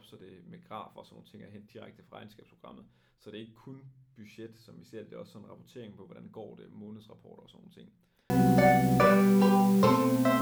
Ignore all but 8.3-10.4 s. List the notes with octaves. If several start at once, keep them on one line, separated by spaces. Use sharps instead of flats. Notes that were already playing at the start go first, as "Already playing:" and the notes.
Already playing: C2 C3 F#3 B3
D5 F#5
B2 G3 B3 B4 D5
G4 B4
B2 A3 C4 A4 C5
C5 E5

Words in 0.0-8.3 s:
så det er med graf og sådan nogle ting er hen direkte fra regnskabsprogrammet. Så det er ikke kun budget, som vi ser det, er også sådan en rapportering på, hvordan går det, månedsrapporter og sådan nogle ting.